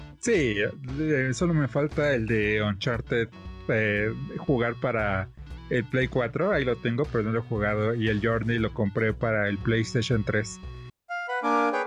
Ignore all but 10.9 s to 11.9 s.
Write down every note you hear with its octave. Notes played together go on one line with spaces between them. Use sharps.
F5
B4 F#5 B5
A#3 D4 A#4 G#5 D6
G#4 B4 C#5 G5